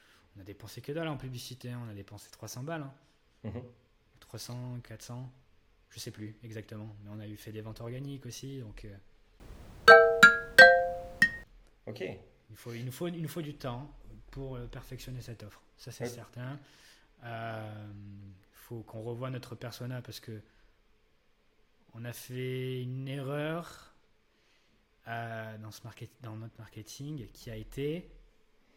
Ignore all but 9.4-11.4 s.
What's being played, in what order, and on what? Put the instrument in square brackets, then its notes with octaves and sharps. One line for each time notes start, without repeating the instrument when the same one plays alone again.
[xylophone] A#4 E5 G5 E6 G6
F6 G#6
C5 F5 G6 A#6
A#6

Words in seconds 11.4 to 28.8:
Ok. il, faut, il, nous faut, il nous faut du temps pour euh, perfectionner cette offre. Ça, c'est certain. Il faut qu'on revoie notre persona parce que on a fait une erreur euh, dans, ce market, dans notre marketing qui a été